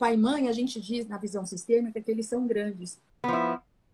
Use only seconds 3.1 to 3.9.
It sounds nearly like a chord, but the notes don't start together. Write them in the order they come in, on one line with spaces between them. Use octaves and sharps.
B3 F3 E4